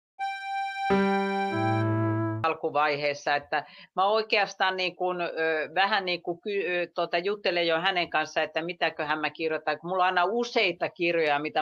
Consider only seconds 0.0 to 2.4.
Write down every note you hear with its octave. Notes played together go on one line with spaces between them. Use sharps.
G5
G3
A2 E4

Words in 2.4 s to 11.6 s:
alkuvaiheessa, että mä oikeastaan niin kuin, vähän niin kuin tuota, juttelen jo hänen kanssaan, että mitäköhän mä kirjoitan, kun mulla on aina useita kirjoja, mitä